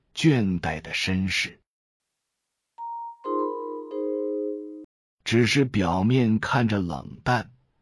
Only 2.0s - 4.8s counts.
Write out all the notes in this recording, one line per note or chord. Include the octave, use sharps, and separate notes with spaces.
A#5
D#4 F4 G#4 A#4 C5 C6
A#4 B5
D#4 G#4 C5